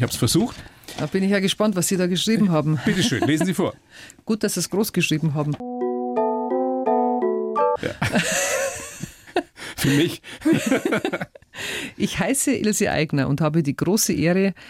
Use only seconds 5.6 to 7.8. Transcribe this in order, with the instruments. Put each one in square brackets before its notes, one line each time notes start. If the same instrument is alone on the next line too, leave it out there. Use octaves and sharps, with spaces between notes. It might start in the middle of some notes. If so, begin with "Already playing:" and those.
Already playing: [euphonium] B3
[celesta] F#4
A4 E5 A5
[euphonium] C4 [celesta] F#4
[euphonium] B3 [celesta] A4 E5 A5
[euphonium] A3 [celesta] F#4
[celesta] B4 D5 A5 D6